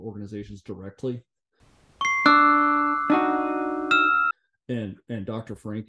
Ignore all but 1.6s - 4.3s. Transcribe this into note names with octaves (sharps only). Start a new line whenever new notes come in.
C#6 C7
D4 D6 E6 F#6
D4 D#4 F#4
E6 F6 E7